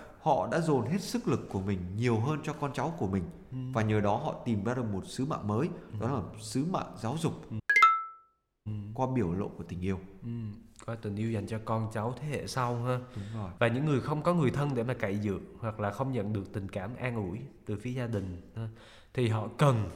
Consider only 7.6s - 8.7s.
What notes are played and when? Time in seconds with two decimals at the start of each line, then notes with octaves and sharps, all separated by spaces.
7.70 G#6
7.76 C7
7.82 E6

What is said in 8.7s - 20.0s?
qua biểu lộ của tình yêu. Ừ, có tình yêu dành cho con cháu thế hệ sau ha. Đúng rồi. Và những người không có người thân để mà cậy dựa hoặc là không nhận được tình cảm an ủi từ phía gia đình ha, thì họ cần